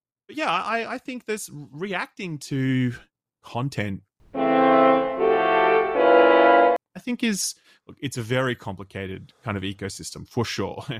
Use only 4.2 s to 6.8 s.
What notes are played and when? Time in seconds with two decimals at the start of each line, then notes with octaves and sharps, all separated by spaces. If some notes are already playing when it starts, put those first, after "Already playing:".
4.36 C#3 E3 A3 C4
5.18 A2 F3 F#4 G4 A4
5.96 A#2 C#4 E4 F4 B4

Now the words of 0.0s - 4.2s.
but yeah, I, I think there's reacting to content,